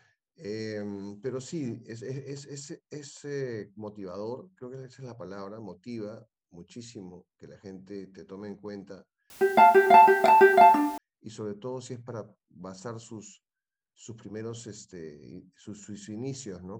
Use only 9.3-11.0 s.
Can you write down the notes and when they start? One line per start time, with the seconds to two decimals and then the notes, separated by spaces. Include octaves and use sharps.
9.41 G4
9.57 F5 A5
9.74 G4
9.90 F5 A5
10.07 G4
10.24 F5
10.28 A5
10.41 G4
10.57 F5 A5
10.74 D4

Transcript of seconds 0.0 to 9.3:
Eh, pero sí, es, es, es, es eh, motivador, creo que esa es la palabra, motiva muchísimo que la gente te tome en cuenta